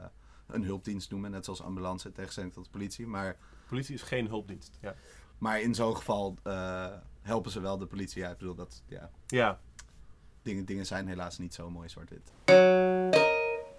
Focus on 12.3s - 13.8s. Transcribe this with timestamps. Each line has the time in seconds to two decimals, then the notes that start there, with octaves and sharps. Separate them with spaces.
12.48 F#3 C#5
13.13 A#4 D#5